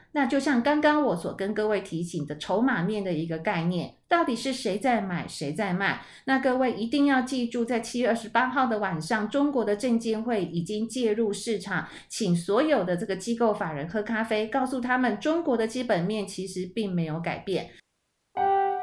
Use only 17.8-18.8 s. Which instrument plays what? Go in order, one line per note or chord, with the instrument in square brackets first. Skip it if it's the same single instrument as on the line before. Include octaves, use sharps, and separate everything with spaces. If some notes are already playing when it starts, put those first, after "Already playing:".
[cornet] G4 [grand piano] F#5 G5